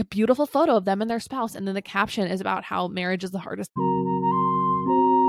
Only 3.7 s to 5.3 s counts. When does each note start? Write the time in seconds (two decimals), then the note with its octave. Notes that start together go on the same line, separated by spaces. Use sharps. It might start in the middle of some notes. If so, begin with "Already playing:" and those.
3.76 C#3 F#3 C4 F#4 A#4 A#5 C6
4.04 A#5
4.21 A#5
4.31 C6
4.86 C4 F#4 C5 A#5